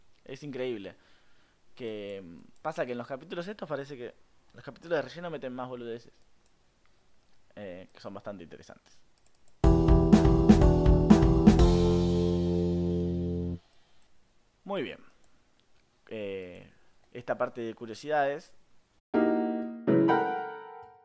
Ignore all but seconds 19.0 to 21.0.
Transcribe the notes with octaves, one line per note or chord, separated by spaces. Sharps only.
A#3 D#4 E4 F#4 G4
C#3 E3 F#3 G#3 E4 B4
A4 A#4 F#5 G5 A#5 B5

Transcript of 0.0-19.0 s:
Es increíble. Que mm, pasa que en los capítulos estos parece que los capítulos de relleno meten más boludeces. Eh, que son bastante interesantes. Muy bien. Eh, esta parte de curiosidades